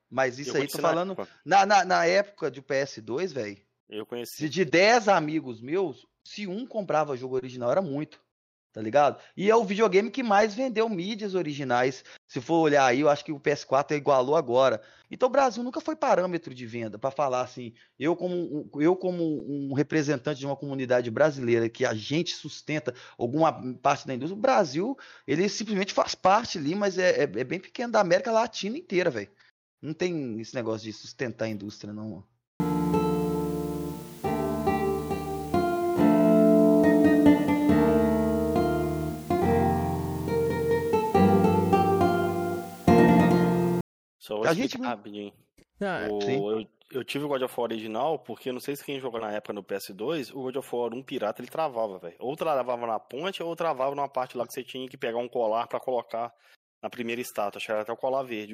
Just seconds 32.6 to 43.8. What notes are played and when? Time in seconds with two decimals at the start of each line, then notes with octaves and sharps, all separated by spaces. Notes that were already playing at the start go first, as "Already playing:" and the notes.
Already playing: D#2 D3 F3
32.94 A4
34.24 D#2 D3 A3 G4
34.67 G4
35.11 G4
35.54 F4
35.96 D2 D3 F3 A3
36.83 D#4
37.04 D#4
37.26 D4
37.48 D4
37.69 D#2 D#3 A3
38.56 F4
39.30 F4
39.41 F2 C3 D#3 G3 A#3 G4
40.28 A#4
40.50 A#4
40.71 A#4
40.93 A4
41.14 G2 F3 A#3 G4
41.44 A4
41.73 G4
42.01 F4
42.87 D2 C3 F3 A#3 F4
42.98 D#4
43.08 D4
43.19 D#4
43.31 F4